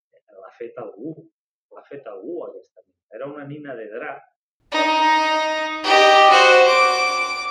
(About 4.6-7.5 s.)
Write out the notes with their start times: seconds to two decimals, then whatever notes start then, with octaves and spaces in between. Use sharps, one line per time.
4.72 D#4
5.84 G4 D#5
6.30 F#4 C5
6.67 D6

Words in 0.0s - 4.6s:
l'ha fet algú, l'ha fet algú aquesta nina. Era una nina de drap,